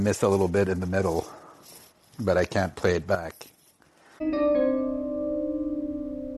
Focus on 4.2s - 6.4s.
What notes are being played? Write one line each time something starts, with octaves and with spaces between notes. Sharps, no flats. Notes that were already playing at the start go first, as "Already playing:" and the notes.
Already playing: C4 D4 D#4 D#5
D4 D5
C4 C5